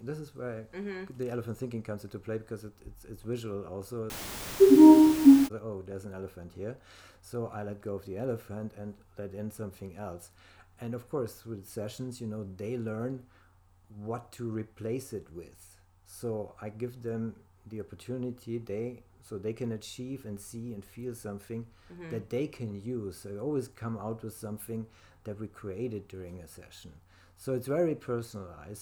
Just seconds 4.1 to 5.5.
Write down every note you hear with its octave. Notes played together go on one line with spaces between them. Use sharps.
G4
C#4
D#4
C#4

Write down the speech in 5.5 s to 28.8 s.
Like, oh, there's an elephant here. So I let go of the elephant and let in something else. And of course, with sessions, you know, they learn what to replace it with. So I give them the opportunity, they so they can achieve and see and feel something mm-hmm. that they can use. So I always come out with something that we created during a session. So it's very personalized.